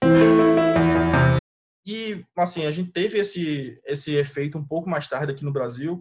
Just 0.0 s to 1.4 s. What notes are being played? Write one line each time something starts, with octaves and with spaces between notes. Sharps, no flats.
E3 C4
A3
E4
E4
E2
E2
C3